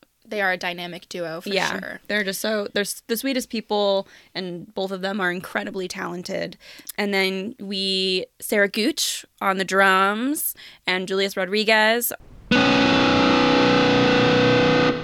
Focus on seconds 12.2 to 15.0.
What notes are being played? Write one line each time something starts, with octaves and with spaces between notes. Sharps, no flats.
B3 C#4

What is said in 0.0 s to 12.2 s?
they are a dynamic duo for yeah, sure. they're just so they're the sweetest people, and both of them are incredibly talented. And then we Sarah Gooch on the drums, and Julius Rodriguez,